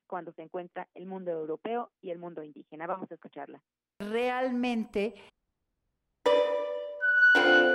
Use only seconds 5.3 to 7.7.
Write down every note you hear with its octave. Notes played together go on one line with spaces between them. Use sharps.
B4 D5
F#6
D3 F3 C4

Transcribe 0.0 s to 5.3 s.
cuando se encuentra el mundo europeo y el mundo indígena. Vamos a escucharla. Realmente